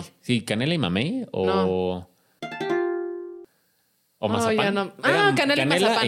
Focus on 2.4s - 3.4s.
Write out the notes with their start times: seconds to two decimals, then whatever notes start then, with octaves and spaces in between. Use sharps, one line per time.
2.42 F5
2.51 A5
2.61 G4
2.70 F4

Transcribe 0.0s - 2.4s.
no. Sí, canela y mamey o No.